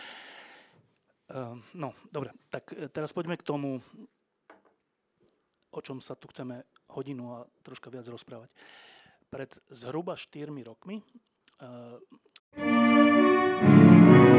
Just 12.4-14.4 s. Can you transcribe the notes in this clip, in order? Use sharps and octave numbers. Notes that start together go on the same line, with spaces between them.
A#3 D4 D5
F#4
A2 D3 F3 F#3 G#3 F4
A#2 C#3 G#3 B3 D#4 F#4